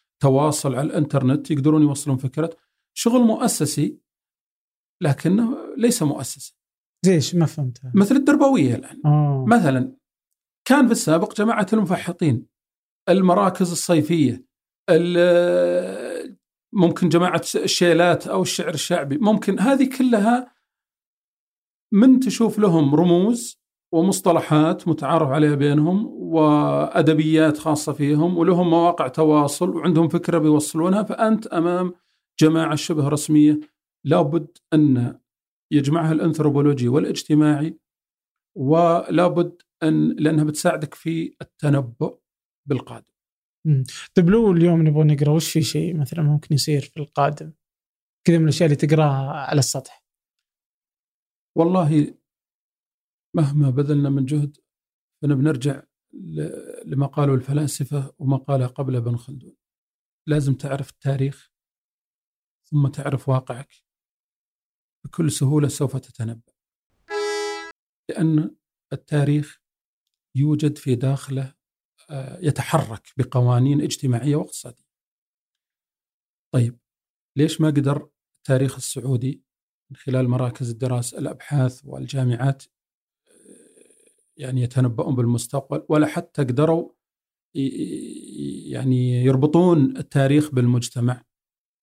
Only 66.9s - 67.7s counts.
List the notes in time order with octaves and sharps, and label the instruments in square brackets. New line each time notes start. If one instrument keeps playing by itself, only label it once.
[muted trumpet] E4 [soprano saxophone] G#4